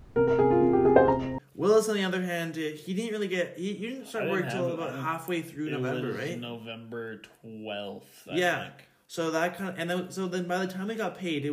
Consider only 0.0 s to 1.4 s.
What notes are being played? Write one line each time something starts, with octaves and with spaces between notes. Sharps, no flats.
C3 A#4
A#4
C3 G#4
F4
C3
G4
C3 G#4
C5
C3 A#5